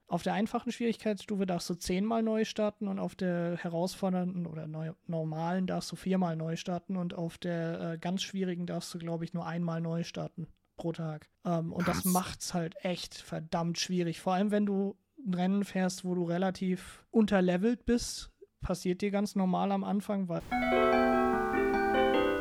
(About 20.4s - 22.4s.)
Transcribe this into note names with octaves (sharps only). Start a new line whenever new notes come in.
B3 F#5
E5
F#4 A4 C5
E5
B3 G5
F#4 A4
A3
C4 E4 G4
A3 G5
C4 E4 G4 C5
D4 B4